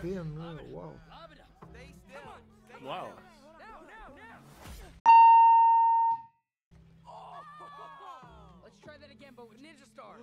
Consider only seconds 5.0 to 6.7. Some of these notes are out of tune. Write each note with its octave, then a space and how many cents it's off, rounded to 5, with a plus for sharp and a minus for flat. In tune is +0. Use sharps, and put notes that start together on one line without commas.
A#5 -30